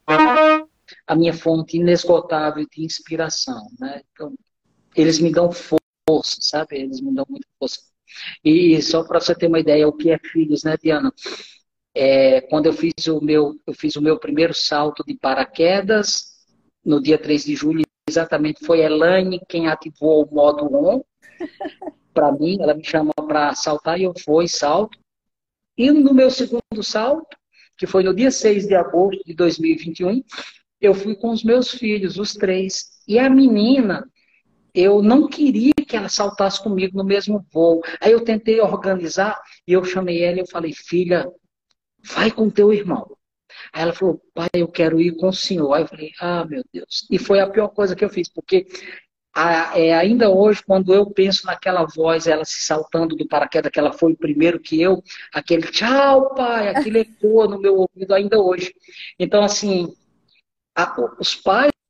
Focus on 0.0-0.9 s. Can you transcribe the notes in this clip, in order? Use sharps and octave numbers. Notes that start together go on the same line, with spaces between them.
D#3
D#4
B3
D#4